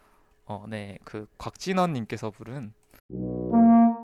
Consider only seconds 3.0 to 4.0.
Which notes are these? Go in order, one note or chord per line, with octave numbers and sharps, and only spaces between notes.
B1 B2
A#3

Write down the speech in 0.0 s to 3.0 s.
어, 네. 그 곽진원님께서 부른